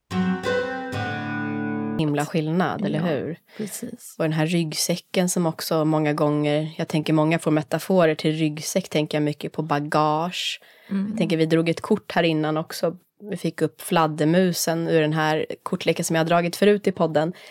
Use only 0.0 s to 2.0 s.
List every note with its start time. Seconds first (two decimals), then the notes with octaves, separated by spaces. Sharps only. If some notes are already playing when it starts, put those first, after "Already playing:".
0.11 F#3 C4
0.43 C4 B4 C5
0.92 A2 D3 C4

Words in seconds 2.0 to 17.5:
himla skillnad, eller Ja. hur? Precis. Och den här ryggsäcken som också många gånger, jag tänker många får metaforer till ryggsäck, tänker jag mycket på bagage. Jag tänker vi drog ett kort här innan också. Vi fick upp fladdermusen ur den här kortleken som jag har dragit förut i podden.